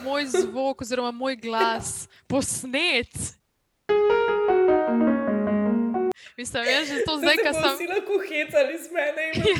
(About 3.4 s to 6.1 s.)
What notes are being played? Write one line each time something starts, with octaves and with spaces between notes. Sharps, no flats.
G#4
A#4
G#4
F#4
D#4
A#3
D#4
C#4
G#3
G#3
A#3
F#4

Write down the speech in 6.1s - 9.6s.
Mislim, ja, že to zdaj, kaj sem. Si lahko hecali z mene in ja.